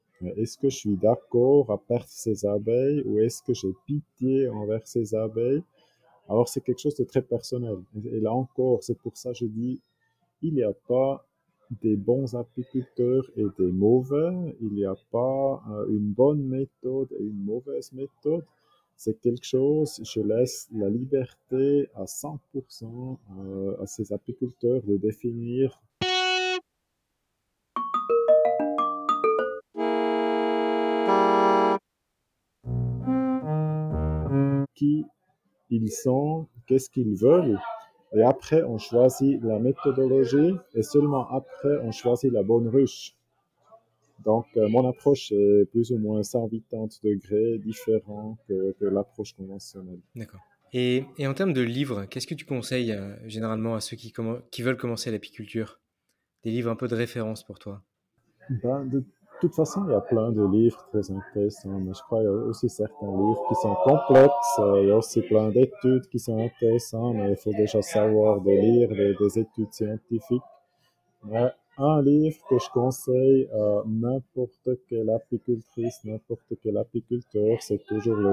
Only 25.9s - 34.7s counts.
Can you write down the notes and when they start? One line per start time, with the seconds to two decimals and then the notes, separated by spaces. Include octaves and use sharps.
26.02 F#4
27.76 C#6
27.94 D#6
28.10 A#4
28.28 D#5
28.45 F5
28.60 D4
28.78 D6
29.09 D#6
29.24 A4
29.39 C5
29.77 A#3 E4 G#4
31.07 G3
32.65 B1
33.04 C4
33.46 D#3
33.91 D#2
34.30 C#3